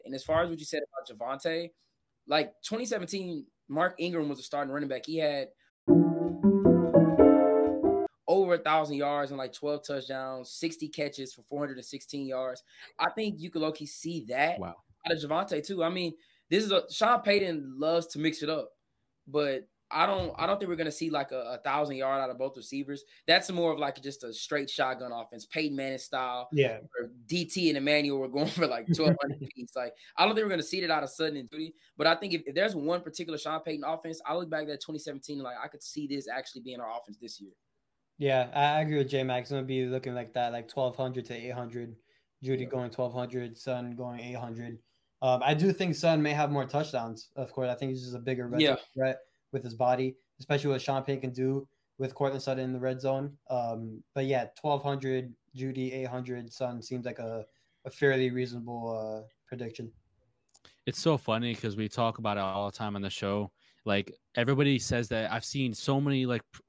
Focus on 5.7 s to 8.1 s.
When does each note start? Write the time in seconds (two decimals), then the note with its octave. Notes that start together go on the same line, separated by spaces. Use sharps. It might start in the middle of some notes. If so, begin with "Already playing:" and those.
5.88 E3 F3 D4 F4
6.43 G3
6.65 F3 B3 E4 F4
6.93 E3 D#4 C#5 D#5
7.18 C#4 D#4 A4 C5 F5
7.83 E4 G4 F5